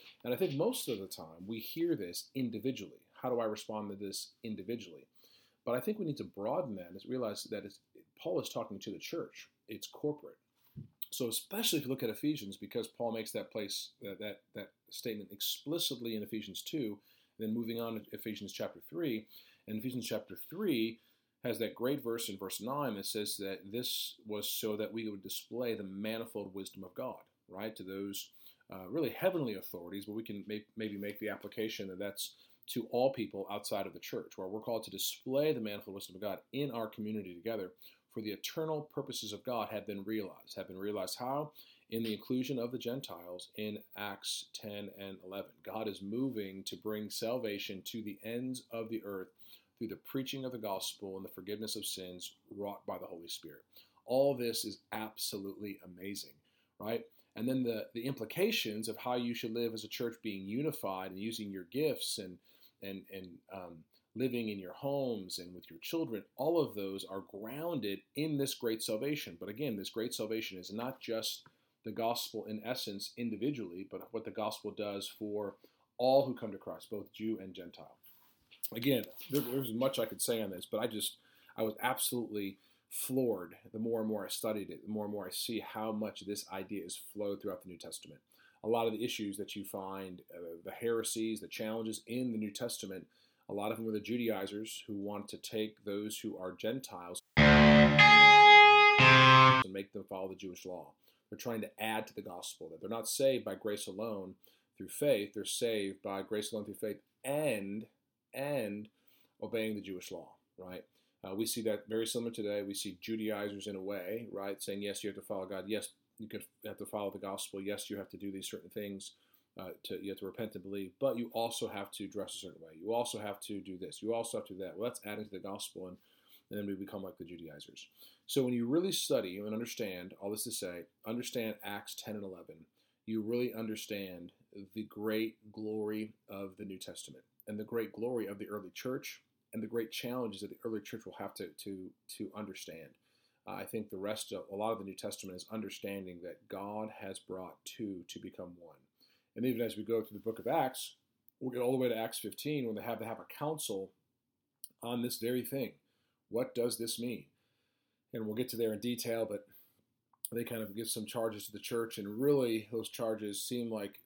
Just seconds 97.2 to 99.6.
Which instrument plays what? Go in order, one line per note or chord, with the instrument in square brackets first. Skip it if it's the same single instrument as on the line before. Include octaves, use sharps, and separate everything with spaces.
[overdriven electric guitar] D2
G#4
C3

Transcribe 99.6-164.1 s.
and make them follow the Jewish law. They're trying to add to the gospel that they're not saved by grace alone through faith, they're saved by grace alone through faith and and obeying the Jewish law, right? Uh, we see that very similar today. We see Judaizers in a way, right, saying, yes, you have to follow God. Yes, you have to follow the gospel. Yes, you have to do these certain things. Uh, to, you have to repent and believe, but you also have to dress a certain way. You also have to do this. You also have to do that. Well, that's adding to the gospel, and, and then we become like the Judaizers. So when you really study and understand all this to say, understand Acts 10 and 11, you really understand the great glory of the New Testament and the great glory of the early church and the great challenges that the early church will have to to to understand. Uh, I think the rest of a lot of the New Testament is understanding that God has brought two to become one. And even as we go through the book of Acts, we'll get all the way to Acts 15 when they have to have a council on this very thing. What does this mean? And we'll get to there in detail, but they kind of give some charges to the church, and really those charges seem like